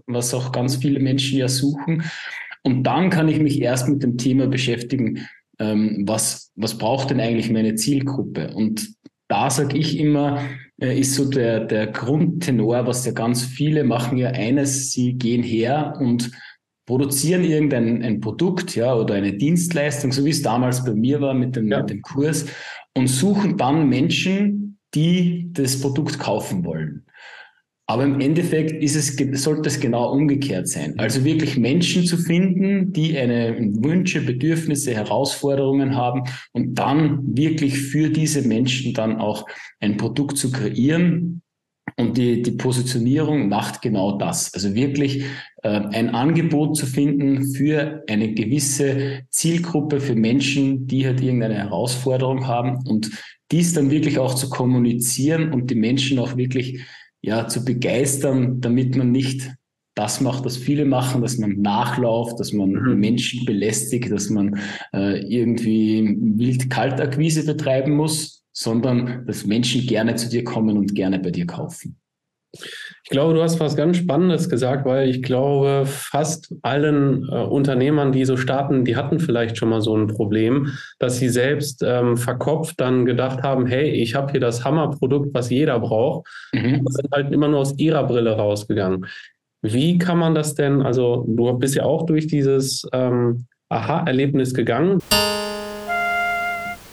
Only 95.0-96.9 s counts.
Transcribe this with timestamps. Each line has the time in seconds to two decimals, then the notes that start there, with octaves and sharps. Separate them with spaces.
95.11 G#3 A4 A#5
95.87 F5